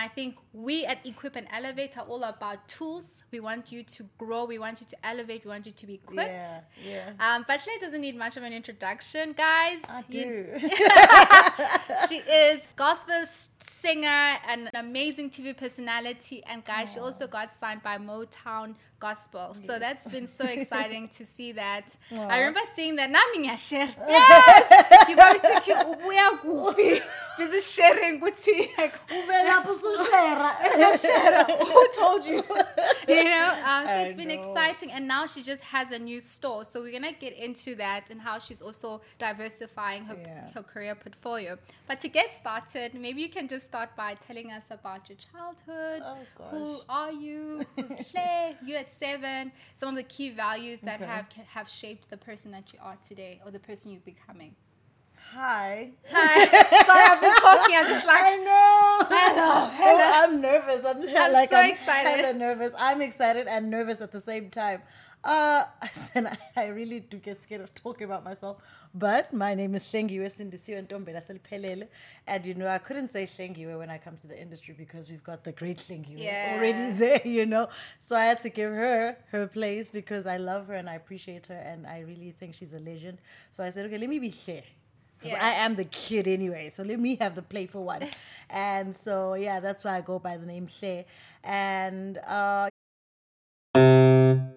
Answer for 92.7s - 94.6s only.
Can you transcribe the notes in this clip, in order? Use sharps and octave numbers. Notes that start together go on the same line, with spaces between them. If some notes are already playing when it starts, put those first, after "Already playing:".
C3